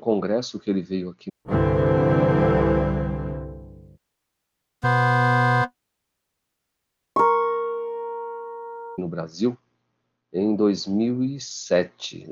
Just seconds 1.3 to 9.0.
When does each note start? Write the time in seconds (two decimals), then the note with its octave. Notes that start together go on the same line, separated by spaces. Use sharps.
1.49 C2 G2 D3 E3 C4
4.84 B2 B3 C5
7.16 A#4 C#6